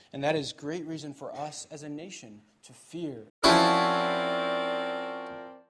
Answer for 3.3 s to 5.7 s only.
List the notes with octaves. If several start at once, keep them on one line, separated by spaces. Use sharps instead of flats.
F3 C4 C#4 E4 F#4 A#4 D5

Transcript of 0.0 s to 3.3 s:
And that is great reason for us as a nation to fear